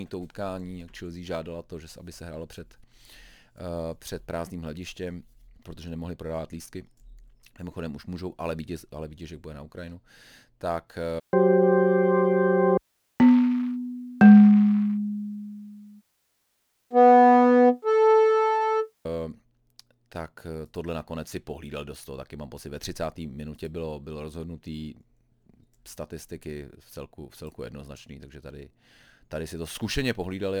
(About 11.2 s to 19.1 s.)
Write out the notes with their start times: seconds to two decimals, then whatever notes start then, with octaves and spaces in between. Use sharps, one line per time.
11.33 F#3 G4 C5
13.20 B3
14.21 G#3
16.93 B3
17.85 A4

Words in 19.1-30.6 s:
uh, tak tohle nakonec si pohlídal dost toho, taky mám pocit, ve 30. minutě bylo, bylo rozhodnutý statistiky v celku, v celku jednoznačný, takže tady tady si to zkušeně pohlídali